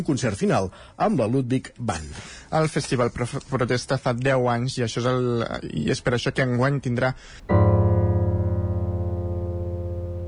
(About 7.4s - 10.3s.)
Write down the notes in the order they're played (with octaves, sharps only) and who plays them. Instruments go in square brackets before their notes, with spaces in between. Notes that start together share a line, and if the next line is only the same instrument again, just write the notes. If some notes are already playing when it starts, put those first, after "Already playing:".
[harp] F2 G#2 D5 B5 B6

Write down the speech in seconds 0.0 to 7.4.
un concert final amb la Ludwig Band. El festival Protesta fa 10 anys i això és, el, i és per això que enguany tindrà